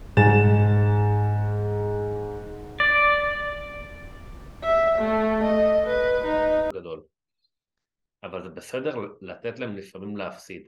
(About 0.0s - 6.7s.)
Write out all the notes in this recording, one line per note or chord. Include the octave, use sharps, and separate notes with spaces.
G#2 G#5 A6 E7
D5
E5
A3
D#5
B4
D#4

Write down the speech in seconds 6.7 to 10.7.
גדול. אבל זה בסדר לתת להם לפעמים להפסיד.